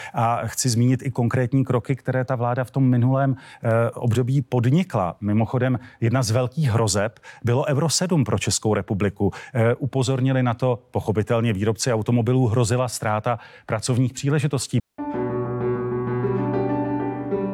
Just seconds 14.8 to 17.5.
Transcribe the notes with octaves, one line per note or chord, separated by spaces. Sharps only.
D4
B2
B2
B2
B2
B2
B2
B2
G3
D4
G4
D4
D4
G4
D4
G3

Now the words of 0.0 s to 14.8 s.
A chci zmínit i konkrétní kroky, které ta vláda v tom minulém eh, období podnikla. Mimochodem, jedna z velkých hrozeb bylo Euro 7 pro Českou republiku. Upozornili na to pochopitelně výrobci automobilů, hrozila ztráta pracovních příležitostí.